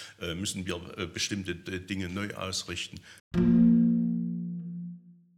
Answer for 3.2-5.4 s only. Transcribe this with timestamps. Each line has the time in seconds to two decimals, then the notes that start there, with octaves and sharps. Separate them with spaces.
3.34 F3 A#3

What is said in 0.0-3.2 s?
Äh, müssen wir äh, bestimmte Dinge neu ausrichten.